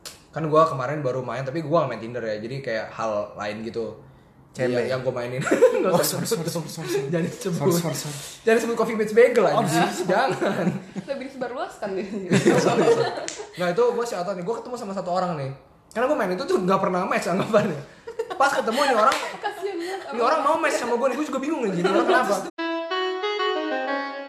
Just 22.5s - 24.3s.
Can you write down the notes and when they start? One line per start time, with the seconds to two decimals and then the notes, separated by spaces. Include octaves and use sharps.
22.58 E4
22.90 F#4
23.23 G#4
23.39 F#4
23.55 D#4
23.71 C4
23.87 C#4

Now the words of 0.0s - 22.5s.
Kan gue kemarin baru main, tapi gue gak main Tinder ya, jadi kayak hal lain gitu. CB. Yang, yang gue mainin. Nggak Oh, sorry, sebut. sorry, sorry, sorry. Jangan disebut. Sorry, sorry, sorry. Jangan disebut Coffee Beach Bagel aja. Jangan. Lebih disebarluaskan deh. Nah itu gue shout out nih, gue ketemu sama satu orang nih. Karena gue main itu tuh gak pernah match anggapannya. Pas ketemu nih orang, ini orang mau match sama gue nih, gue juga bingung nih, orang kenapa?